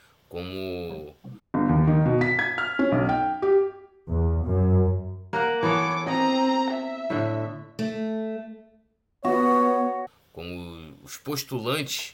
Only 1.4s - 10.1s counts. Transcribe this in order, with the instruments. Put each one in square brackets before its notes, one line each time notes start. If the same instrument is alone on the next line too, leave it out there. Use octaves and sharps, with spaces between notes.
[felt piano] G1
D#2
D#3
B2
B6
G#6
F6
C#4
B1
G5
G4
[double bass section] E2
F#2
[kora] A#3 A#4 F#5
[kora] E3 B3 A4 [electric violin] C#5 D6
[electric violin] C4 A#5 [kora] D#5
[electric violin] E5
[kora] A2 D3
[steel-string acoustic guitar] A3
[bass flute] B3 [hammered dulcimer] F#4 [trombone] C#5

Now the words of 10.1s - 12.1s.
como os postulantes.